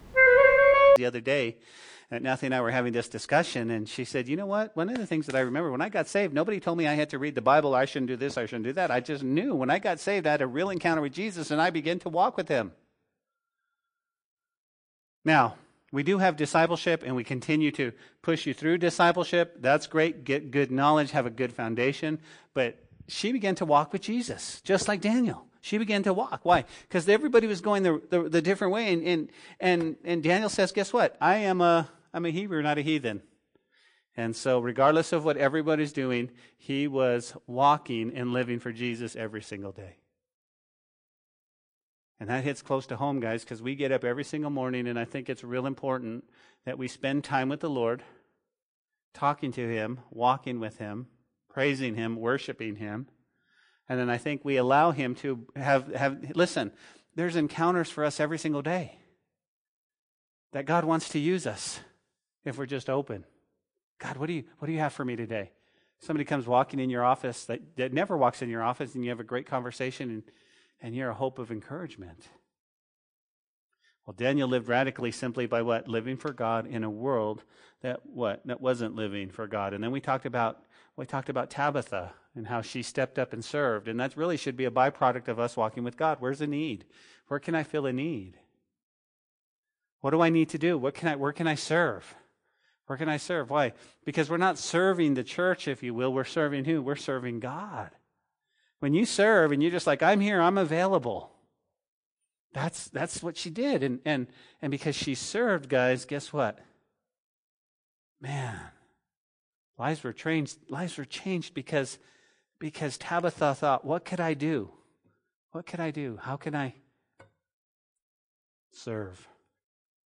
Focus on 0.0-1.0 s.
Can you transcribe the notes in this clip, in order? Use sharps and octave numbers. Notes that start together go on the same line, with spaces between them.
C5
B4
C#5
C5
C#5
C#5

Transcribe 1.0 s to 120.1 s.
the other day. that Nathan and I were having this discussion and she said, you know what? One of the things that I remember when I got saved, nobody told me I had to read the Bible. I shouldn't do this. I shouldn't do that. I just knew when I got saved, I had a real encounter with Jesus and I began to walk with him. Now, we do have discipleship and we continue to push you through discipleship. That's great. Get good knowledge, have a good foundation. But she began to walk with Jesus, just like Daniel. She began to walk. Why? Because everybody was going the, the, the different way. And, and, and, and Daniel says, guess what? I am a, I'm a Hebrew, not a heathen. And so, regardless of what everybody's doing, he was walking and living for Jesus every single day. And that hits close to home, guys, because we get up every single morning, and I think it's real important that we spend time with the Lord, talking to Him, walking with Him, praising Him, worshiping Him. And then I think we allow Him to have, have, listen, there's encounters for us every single day that God wants to use us if we're just open. God, what do you, what do you have for me today? Somebody comes walking in your office that, that never walks in your office and you have a great conversation and, and you're a hope of encouragement. Well, Daniel lived radically simply by what? Living for God in a world that what? That wasn't living for God. And then we talked about we talked about Tabitha and how she stepped up and served. And that really should be a byproduct of us walking with God. Where's the need? Where can I fill a need? What do I need to do? What can I where can I serve? Where can I serve? Why? Because we're not serving the church, if you will. We're serving who? We're serving God. When you serve and you're just like, I'm here, I'm available. That's that's what she did. And and and because she served, guys, guess what? Man, lives were changed, lives were changed because because Tabitha thought, what could I do? What could I do? How can I serve?